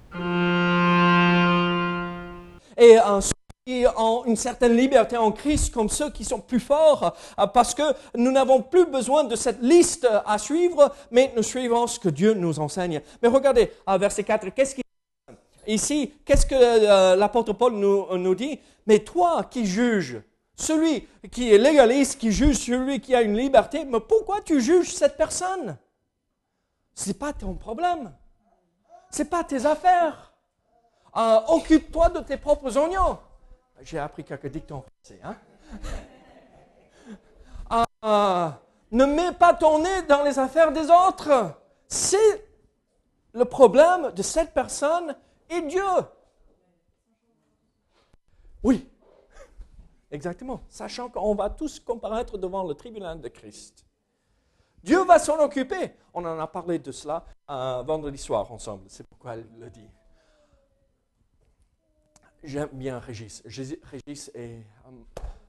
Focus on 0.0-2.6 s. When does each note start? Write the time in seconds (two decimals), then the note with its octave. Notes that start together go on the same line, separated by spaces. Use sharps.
0.17 F3 F4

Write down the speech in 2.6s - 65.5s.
Et qui ont une certaine liberté en Christ comme ceux qui sont plus forts, euh, parce que nous n'avons plus besoin de cette liste à suivre, mais nous suivons ce que Dieu nous enseigne. Mais regardez, à verset 4, qu'est-ce qu'il Ici, qu'est-ce que euh, l'apôtre Paul nous, nous dit? Mais toi qui juges, celui qui est légaliste, qui juge celui qui a une liberté, mais pourquoi tu juges cette personne? Ce n'est pas ton problème. Ce n'est pas tes affaires. Euh, occupe-toi de tes propres oignons. J'ai appris quelques dictons français. Hein? Ah, ne mets pas ton nez dans les affaires des autres. C'est le problème de cette personne et Dieu. Oui, exactement. Sachant qu'on va tous comparaître devant le tribunal de Christ. Dieu va s'en occuper. On en a parlé de cela euh, vendredi soir ensemble. C'est pourquoi elle le dit. J'aime bien Régis. Régis est